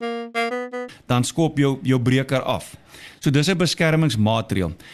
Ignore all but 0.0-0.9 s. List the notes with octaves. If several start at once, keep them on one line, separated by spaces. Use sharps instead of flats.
A#3
A#3
B3
B3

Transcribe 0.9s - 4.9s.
dan skop jou jou breker af. So dis 'n beskermingsmaatreël.